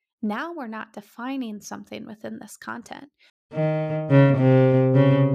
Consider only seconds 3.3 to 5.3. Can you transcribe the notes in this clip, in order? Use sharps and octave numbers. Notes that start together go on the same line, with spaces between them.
D#3
C#3
C3
C#3